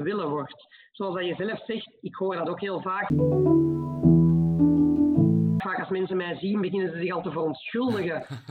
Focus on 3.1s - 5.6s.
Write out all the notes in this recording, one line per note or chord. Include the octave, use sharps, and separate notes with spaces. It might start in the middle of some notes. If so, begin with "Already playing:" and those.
Already playing: E2 D3
B4
F#4
E4
E2 E3
D4
D4
D4
A2 E3 E4